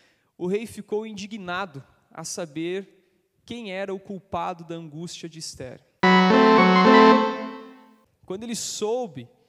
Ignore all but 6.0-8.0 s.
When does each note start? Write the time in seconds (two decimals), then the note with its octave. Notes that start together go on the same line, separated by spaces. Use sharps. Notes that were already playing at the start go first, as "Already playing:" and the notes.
6.03 F#3 B5
6.30 A3 C4
6.58 F#3 C#6
6.76 C6
6.85 A3 C4
6.94 B5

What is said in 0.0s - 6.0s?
o rei ficou indignado a saber quem era o culpado da angústia de Esther.